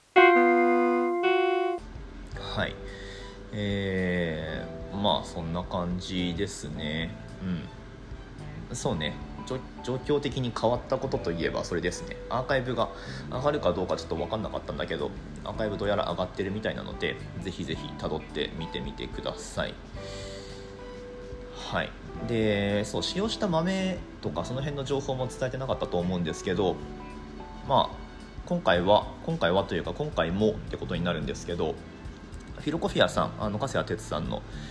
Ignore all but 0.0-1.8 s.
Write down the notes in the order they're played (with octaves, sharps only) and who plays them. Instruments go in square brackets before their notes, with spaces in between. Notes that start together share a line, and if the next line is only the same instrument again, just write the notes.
[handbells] F4 F5 C7 [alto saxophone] F#4
[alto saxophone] B3
F#4